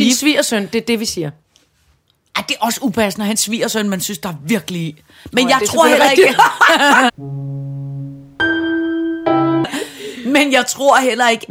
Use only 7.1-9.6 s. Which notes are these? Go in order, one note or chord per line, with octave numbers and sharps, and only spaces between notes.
C#3
E4 G6
C#3 E4 G5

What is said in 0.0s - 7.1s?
din svigersøn, det er det, vi siger. Ej, det er også upassende at have en svigersøn, man synes, der er virkelig... Men Nå, jeg tror heller ikke...